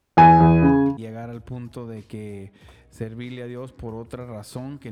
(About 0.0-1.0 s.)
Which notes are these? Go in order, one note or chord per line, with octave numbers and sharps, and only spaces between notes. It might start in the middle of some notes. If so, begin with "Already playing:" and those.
E2 G#5
E2
C#3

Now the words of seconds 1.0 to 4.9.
llegar al punto de que servirle a Dios por otra razón que